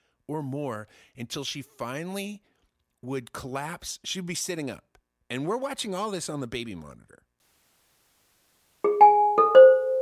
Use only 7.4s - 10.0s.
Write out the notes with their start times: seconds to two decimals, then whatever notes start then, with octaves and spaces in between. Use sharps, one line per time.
8.84 G#4
9.01 G#5
9.38 A4
9.55 C5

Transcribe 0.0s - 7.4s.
or more until she finally would collapse. She'd be sitting up, and we're watching all this on the baby monitor.